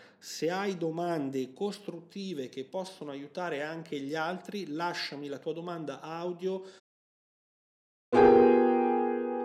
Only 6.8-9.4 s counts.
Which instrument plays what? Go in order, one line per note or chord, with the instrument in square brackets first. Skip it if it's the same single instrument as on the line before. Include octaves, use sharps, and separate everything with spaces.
[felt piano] B3 F4 G4 G#4 A#4 G5